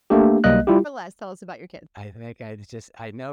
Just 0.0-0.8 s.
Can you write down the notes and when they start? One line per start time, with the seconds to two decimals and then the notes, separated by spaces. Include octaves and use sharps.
0.10 A3 A#3 D4 G4
0.44 B1 G3 A#3 D#5 F#6
0.67 G3 E4 F4 G4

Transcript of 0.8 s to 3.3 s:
or less, tell us about your kids. I think I just I know